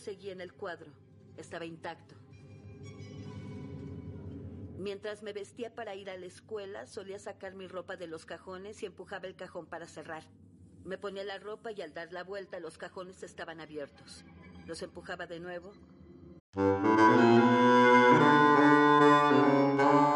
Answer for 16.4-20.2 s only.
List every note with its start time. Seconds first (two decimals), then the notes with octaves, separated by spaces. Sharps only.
16.56 G2
16.83 A2
16.97 A2
17.08 B2
17.17 A#2
17.38 B2
18.13 D#3
18.19 D3
18.56 C#3
18.60 D3
19.00 D3
19.31 C3
19.42 C#3
19.78 C#3
19.82 D3